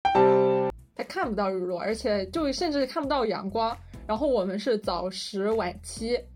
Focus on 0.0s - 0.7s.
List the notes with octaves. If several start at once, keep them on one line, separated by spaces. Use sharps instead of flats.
G5
C3 G3 C4 A5